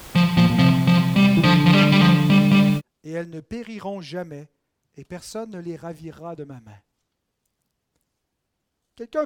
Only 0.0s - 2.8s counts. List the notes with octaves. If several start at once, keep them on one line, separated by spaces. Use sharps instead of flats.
F3
A#2 F3
A#2
C3 F3
F3
G3
E3
D3 F3
F3
G3
G3
F3
G3
G3